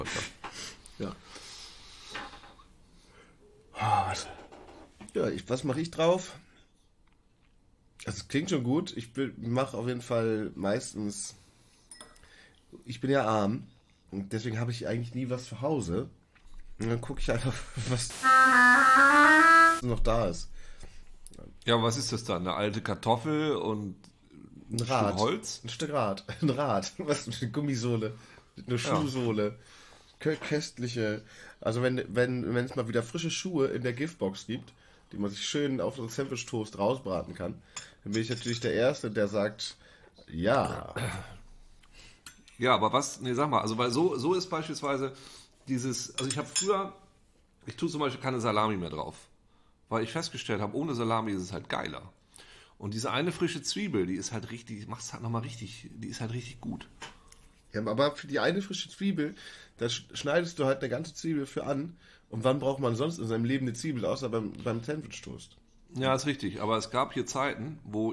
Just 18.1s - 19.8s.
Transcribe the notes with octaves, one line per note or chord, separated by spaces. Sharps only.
C4
C4
B3
C#4
C4
C#4
D4
D#4
E4